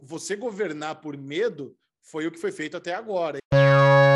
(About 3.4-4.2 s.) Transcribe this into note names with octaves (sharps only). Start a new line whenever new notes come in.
C#3 C#5